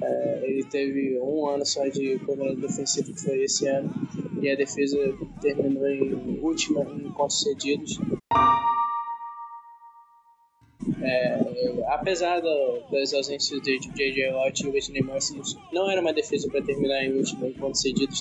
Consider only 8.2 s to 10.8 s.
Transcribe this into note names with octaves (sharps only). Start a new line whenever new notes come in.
A#5 D6